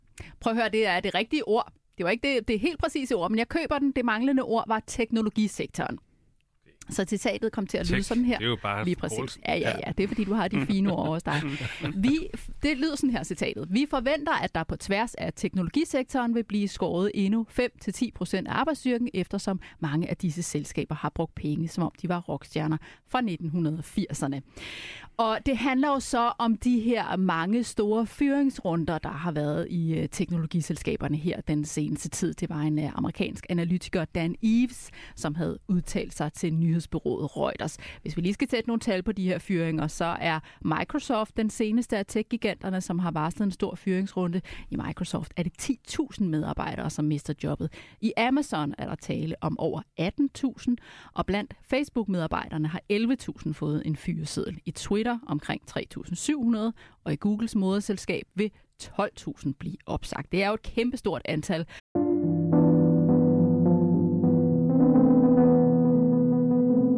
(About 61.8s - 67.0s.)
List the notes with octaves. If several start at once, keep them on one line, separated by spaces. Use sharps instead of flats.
G2 D4 F4
E3
E3 B3 D4
G2
G2 B3
F3
F3
G2
E3 B3
C3
C4
C2 B3 D4
A3 C4
C2 B3
B3
E3 B3
C3
B3
C2 A3
B3
C2
B3
F3 B3
A3 C4
C3